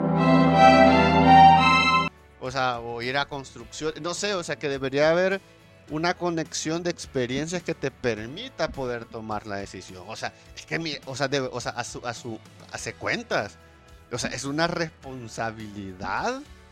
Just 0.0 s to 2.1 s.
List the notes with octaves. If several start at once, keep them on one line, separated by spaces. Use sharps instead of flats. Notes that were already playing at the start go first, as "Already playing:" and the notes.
Already playing: E2 E3 G3 C4
C5 E5
E5 G5
F5 A5
G5 A#5
C6 E6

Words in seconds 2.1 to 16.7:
o sea, o ir a construcción, no sé, o sea, que debería haber una conexión de experiencias que te permita poder tomar la decisión. O sea, es que, mi, o sea, debe- o sea a, su, a su, hace cuentas, o sea, es una responsabilidad